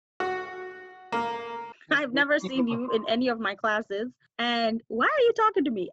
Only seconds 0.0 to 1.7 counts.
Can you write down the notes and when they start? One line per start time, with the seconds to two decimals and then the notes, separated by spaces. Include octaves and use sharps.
0.20 F#4
1.12 A#3